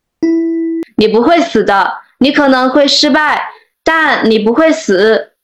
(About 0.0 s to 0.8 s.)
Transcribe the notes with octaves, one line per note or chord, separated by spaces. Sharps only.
E4